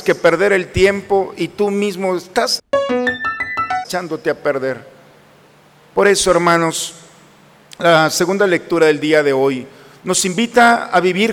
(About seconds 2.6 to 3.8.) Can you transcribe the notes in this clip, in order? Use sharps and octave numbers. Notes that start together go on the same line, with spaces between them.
C#5
B3
A6
E6
B6
E6
F#5